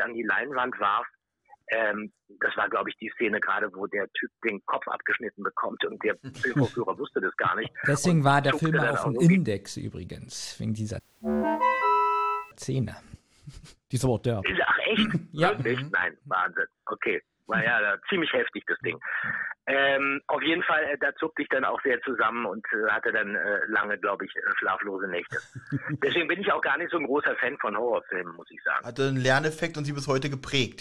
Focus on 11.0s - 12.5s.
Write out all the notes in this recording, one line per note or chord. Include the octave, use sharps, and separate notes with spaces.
D2
A3 D#4
C5 B5
G#4 B5 E6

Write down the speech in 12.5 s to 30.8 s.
Szene. Die ist aber auch der. Ach echt? ja. Wirklich? Nein, Wahnsinn. Okay. War ja ziemlich heftig, das Ding. Ähm, auf jeden Fall, äh, da zuckte ich dann auch sehr zusammen und äh, hatte dann äh, lange, glaube ich, äh, schlaflose Nächte. Deswegen bin ich auch gar nicht so ein großer Fan von Horrorfilmen, muss ich sagen. Hatte einen Lerneffekt und sie bis heute geprägt,